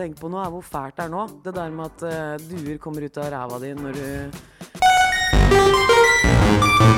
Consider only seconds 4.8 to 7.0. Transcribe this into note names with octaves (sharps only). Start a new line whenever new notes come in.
F#5
A#6
G1
G4
C6
A#4
B6
A#1
G#2
D6
A2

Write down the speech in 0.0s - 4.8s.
tenker på nå, er hvor fælt det er nå. Det der med at eh, duer kommer ut av ræva di når du,